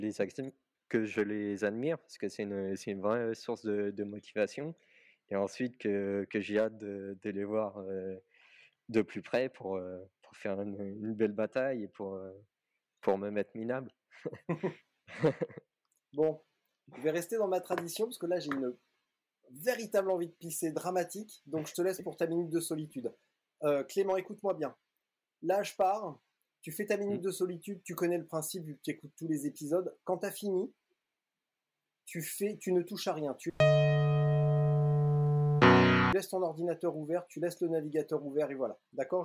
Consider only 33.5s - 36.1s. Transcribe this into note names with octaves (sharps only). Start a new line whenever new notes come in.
D3 D#5
F#2 B2